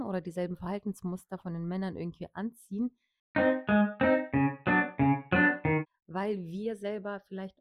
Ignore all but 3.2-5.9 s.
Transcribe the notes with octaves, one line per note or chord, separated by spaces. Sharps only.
C4 D#4
G#3
C4 D#4
C#3
F#3 B3 D4
C#3
F#3 B3 D4
D#3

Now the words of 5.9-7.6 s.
weil wir selber vielleicht